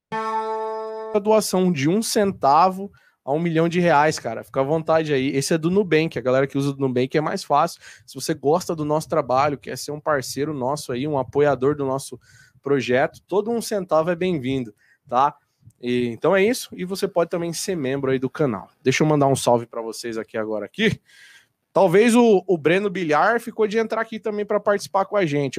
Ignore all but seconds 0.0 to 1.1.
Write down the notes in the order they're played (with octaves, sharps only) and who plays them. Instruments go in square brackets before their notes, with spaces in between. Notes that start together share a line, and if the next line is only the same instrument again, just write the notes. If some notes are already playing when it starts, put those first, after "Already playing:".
[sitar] A3